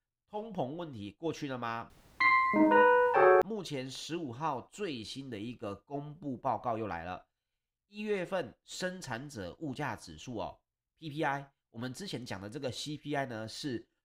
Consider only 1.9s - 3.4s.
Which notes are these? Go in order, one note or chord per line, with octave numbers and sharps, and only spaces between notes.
C6 B6 C7
G#3 D#4
B4 A#5
F#4 G#4 A4 C#5 G5 A5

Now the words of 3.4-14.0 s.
目前十五号最新的一个公布报告又来了，一月份生产者物价指数哦，PPI，我们之前讲的这个 CPI 呢是